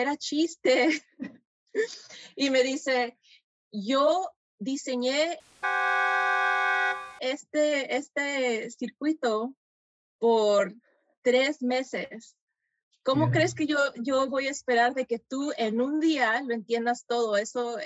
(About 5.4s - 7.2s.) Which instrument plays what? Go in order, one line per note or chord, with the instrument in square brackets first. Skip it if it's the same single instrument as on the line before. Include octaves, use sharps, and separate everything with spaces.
[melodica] G4 C5 F#5 G#5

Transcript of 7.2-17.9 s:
este, este circuito por tres meses. ¿Cómo crees que yo, yo voy a esperar de que tú en un día lo entiendas todo? Eso